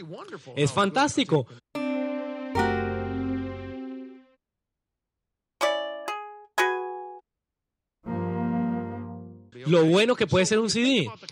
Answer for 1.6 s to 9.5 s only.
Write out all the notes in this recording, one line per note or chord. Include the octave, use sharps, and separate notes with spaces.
C4 D4
F#1 A3 F#4 G4 A#4
C#4 E4 D5
G#4
F#4 G#4 B4 G#5
G2 F3 A#3